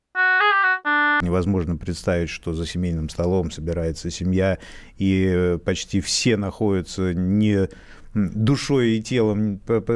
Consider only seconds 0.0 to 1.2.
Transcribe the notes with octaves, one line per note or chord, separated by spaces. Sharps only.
F#4
G#4
G4
F#4
D4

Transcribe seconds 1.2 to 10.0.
невозможно представить, что за семейным столом собирается семья, и почти все находятся не душой и телом,